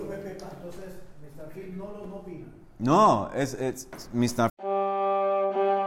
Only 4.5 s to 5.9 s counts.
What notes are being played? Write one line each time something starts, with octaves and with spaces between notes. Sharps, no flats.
G3
G3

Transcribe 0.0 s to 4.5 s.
No, es, es, Mr.